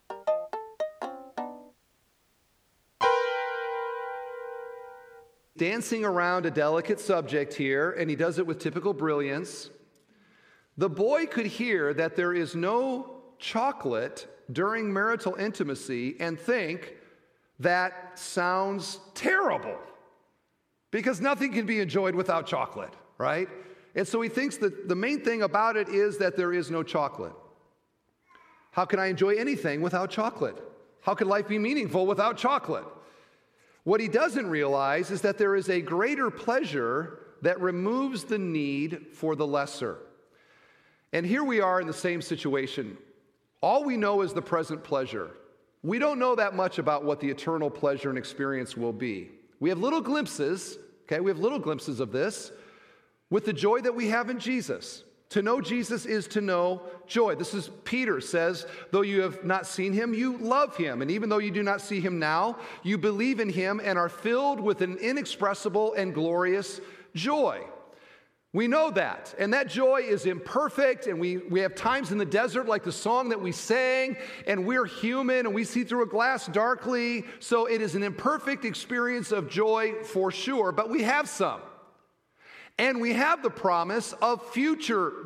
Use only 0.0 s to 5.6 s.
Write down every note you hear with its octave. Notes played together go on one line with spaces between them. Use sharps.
G3 A#4
F3 D#5 A5
A4
D#5
C4 C#4 F4
B3 D4 D#4
A#4 B4 G5 B5 C6